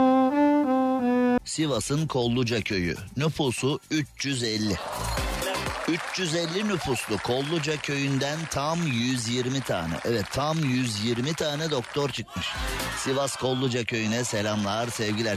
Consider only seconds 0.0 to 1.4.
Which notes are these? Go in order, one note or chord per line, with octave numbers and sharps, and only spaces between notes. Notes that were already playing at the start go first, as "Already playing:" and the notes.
Already playing: C4
D4
C4
B3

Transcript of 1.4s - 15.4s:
Sivas'ın Kolluca köyü. Nüfusu 350. 350 nüfuslu Kolluca köyünden tam 120 tane. Evet tam 120 tane doktor çıkmış. Sivas Kolluca köyüne selamlar, sevgiler.